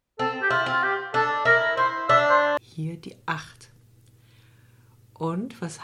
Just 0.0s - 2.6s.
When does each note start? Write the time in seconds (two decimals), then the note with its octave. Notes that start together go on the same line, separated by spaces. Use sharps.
0.19 C4 A4
0.42 G4
0.50 E4 F4
0.66 C4 F4
0.83 G4
1.14 D4 A4
1.45 E4 A#4
1.77 E4 C5
2.09 D4 E5
2.30 C5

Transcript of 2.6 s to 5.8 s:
hier die acht und was